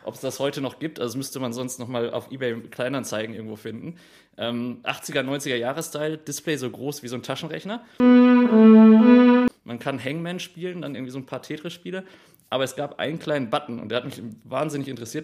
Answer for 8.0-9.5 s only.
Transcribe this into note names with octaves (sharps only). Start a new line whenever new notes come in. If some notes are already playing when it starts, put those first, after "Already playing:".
Already playing: B3
A3
B3